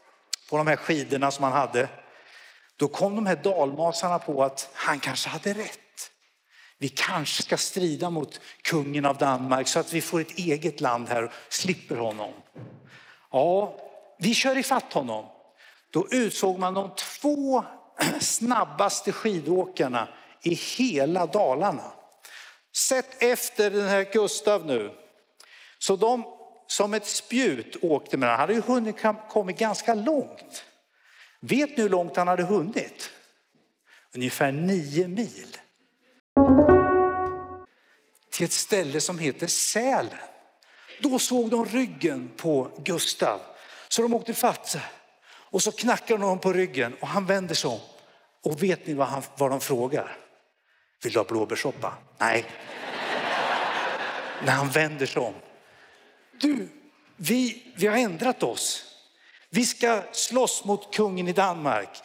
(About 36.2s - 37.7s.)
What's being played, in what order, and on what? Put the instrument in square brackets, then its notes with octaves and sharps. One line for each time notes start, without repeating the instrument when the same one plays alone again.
[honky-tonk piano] C#4
C4
D4
F#4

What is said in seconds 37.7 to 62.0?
till ett ställe som heter Sälen. Då såg de ryggen på Gustav. Så de åkte fatt och så knackade de honom på ryggen och han vänder sig om. Och vet ni vad, han, vad de frågar? Vill du ha blåbärssoppa? Nej. När han vänder sig om. Du, vi, vi har ändrat oss. Vi ska slåss mot kungen i Danmark.